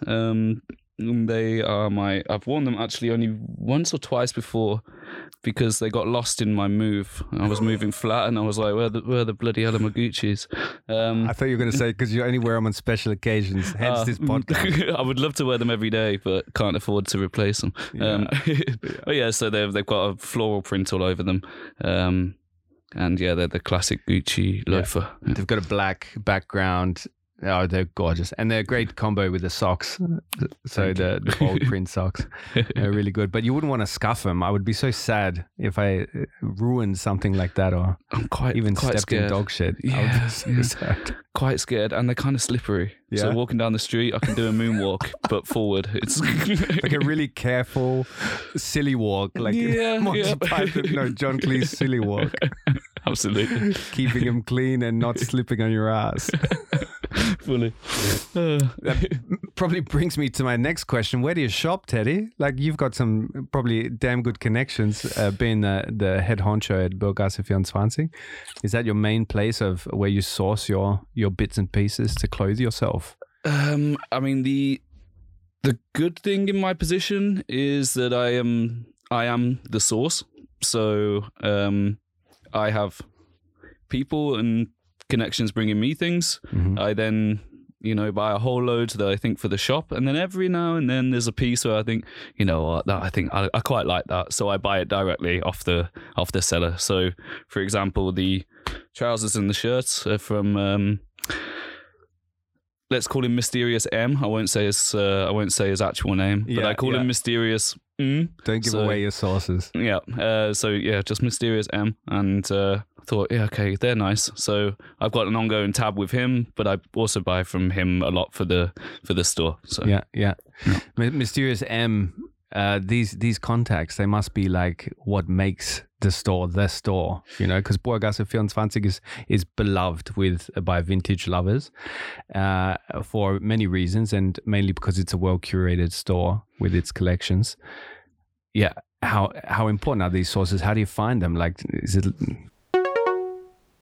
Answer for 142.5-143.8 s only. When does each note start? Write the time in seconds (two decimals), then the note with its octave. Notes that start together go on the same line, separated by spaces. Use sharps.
142.74 F#4
142.85 C#5
142.96 A#4
143.06 F#4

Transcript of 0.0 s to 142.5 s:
Um, they are my. I've worn them actually only once or twice before because they got lost in my move. I was moving flat, and I was like, "Where the where the bloody hell are my Gucci's?" Um, I thought you were going to say because you only wear them on special occasions. Hence Uh, this podcast. I would love to wear them every day, but can't afford to replace them. Um, but yeah, so they've they've got a floral print all over them, um, and yeah, they're the classic Gucci loafer. They've got a black background. Oh, they're gorgeous, and they're a great combo with the socks. So the, the bold print socks, they're really good. But you wouldn't want to scuff them. I would be so sad if I uh, ruined something like that, or I'm quite even quite stepped scared. in dog shit. Yeah, so yeah. sad. Quite scared, and they're kind of slippery. Yeah. So walking down the street, I can do a moonwalk, but forward. It's Like a really careful, silly walk, like Yeah, Monty yeah. Python, no John Cleese silly walk, absolutely keeping him clean and not slipping on your ass. Fully. Uh, probably brings me to my next question. Where do you shop, Teddy? Like you've got some probably damn good connections, uh, being the, the head honcho at Burggasse 24. Is that your main place of where you source your your bits and pieces to clothe yourself? Um, I mean the the good thing in my position is that I am I am the source. So um, I have people and connections bringing me things. Mhm. I then you know buy a whole load that I think for the shop, and then every now and then there's a piece where I think you know that I think I, I quite like that, so I buy it directly off the off the seller. So for example, the trousers and the shirts are from. Um, Let's call him Mysterious M. I won't say his. Uh, I won't say his actual name, but Yeah, I call yeah. him Mysterious M. Don't give So- away your sources. Yeah. Uh, so yeah, just Mysterious M, and uh, thought, yeah, okay, they're nice. So I've got an ongoing tab with him, but I also buy from him a lot for the for the store. So Yeah, yeah. My- Mysterious M. Uh, these these contacts they must be like what makes the store the store, you know, because Burggasse 24 is is beloved with by vintage lovers uh, for many reasons, and mainly because it's a well curated store with its collections. Yeah, how how important are these sources? How do you find them? Like, is it?